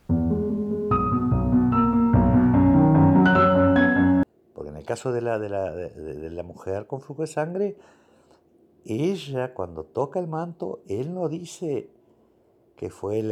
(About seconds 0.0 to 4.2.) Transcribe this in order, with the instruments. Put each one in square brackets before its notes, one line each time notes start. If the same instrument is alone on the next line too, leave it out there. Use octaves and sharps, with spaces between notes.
[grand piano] E2
G#3
G#3
G#3
B1 D#6
B2
B1
B2
A#3 E6
A#3
B1
B2
F#2
D#3
F#2
F#3
F#6
F#3 E6
F#2
B3 G#6
F#2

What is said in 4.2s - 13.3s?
Porque en el caso de la, de la, de la mujer con flujo de sangre, ella cuando toca el manto, él no dice que fue él